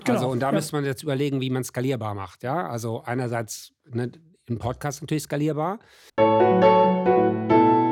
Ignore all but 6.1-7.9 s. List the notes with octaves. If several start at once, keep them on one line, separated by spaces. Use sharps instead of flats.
A2 A4 C#5
F#4 B4
F#3
A4 C#5
F#3
F#4 B4
A2
B2 E4 A4